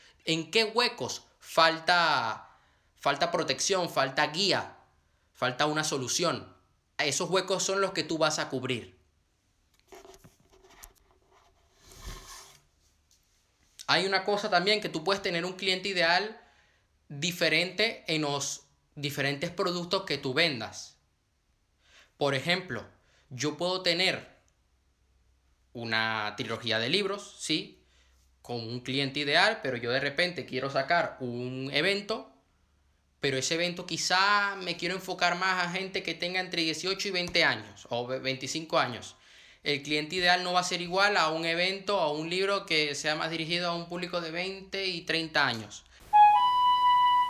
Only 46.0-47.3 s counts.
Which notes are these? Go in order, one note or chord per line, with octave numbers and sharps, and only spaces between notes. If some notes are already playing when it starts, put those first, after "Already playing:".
G#5
B5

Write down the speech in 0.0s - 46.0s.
en qué huecos falta, falta protección, falta guía, falta una solución. Esos huecos son los que tú vas a cubrir. Hay una cosa también que tú puedes tener un cliente ideal diferente en los diferentes productos que tú vendas. Por ejemplo, yo puedo tener una trilogía de libros, sí, con un cliente ideal, pero yo de repente quiero sacar un evento, pero ese evento quizá me quiero enfocar más a gente que tenga entre 18 y 20 años o 25 años. El cliente ideal no va a ser igual a un evento o a un libro que sea más dirigido a un público de 20 y 30 años.